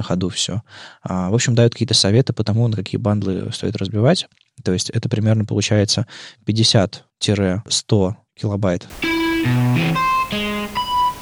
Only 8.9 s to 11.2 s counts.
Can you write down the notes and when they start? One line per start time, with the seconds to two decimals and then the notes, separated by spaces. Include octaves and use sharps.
9.04 E4 B5
9.45 B2
9.76 E3 C4
9.96 C5
10.32 G#3
10.77 B5